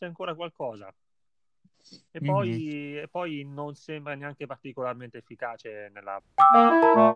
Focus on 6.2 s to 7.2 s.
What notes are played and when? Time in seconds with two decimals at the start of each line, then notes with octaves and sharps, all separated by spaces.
6.38 G5 D6 E6
6.52 A#3
6.70 E4
6.82 A#4 A5 A#5
6.95 A#2 A3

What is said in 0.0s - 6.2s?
ancora qualcosa. E poi, e poi non sembra neanche particolarmente efficace nella